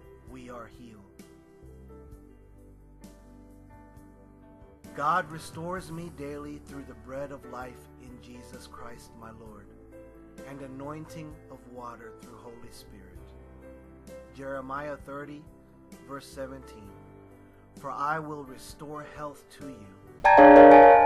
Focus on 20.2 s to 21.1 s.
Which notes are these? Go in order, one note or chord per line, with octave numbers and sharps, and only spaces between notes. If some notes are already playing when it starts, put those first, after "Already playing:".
D5 G5 A5 A#5 G#6
D4 G#4 C#5 D5 F5
A#4 C#5 D#5 F5
G#5 A5
C5